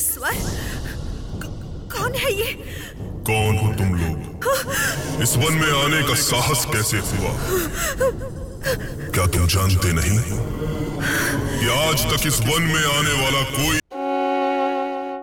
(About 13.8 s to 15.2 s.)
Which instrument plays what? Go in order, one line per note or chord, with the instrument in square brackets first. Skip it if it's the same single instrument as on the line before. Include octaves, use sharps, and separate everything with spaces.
[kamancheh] C#4 F#4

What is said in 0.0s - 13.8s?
स्वर? कौन है ये? कौन हो तुम लोग? इस वन में आने का साहस कैसे हुआ? क्या तुम जानते नहीं? कि आज तक इस वन में आने वाला कोई